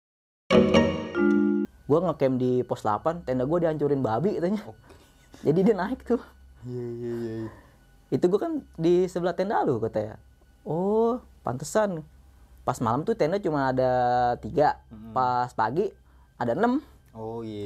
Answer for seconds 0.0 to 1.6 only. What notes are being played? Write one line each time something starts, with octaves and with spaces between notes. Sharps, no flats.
D#2 B2 C#5
D#2 C#5 A#5
G#3 D4 F4